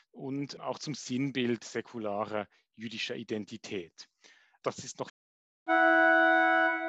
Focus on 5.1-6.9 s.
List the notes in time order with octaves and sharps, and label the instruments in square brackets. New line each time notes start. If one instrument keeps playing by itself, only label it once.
[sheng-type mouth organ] E4 F#5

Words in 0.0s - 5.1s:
und auch zum Sinnbild säkularer jüdischer Identität. Das ist noch